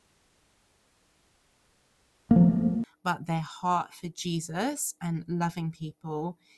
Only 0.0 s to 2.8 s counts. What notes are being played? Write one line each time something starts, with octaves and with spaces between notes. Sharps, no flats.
A#3
F3
A3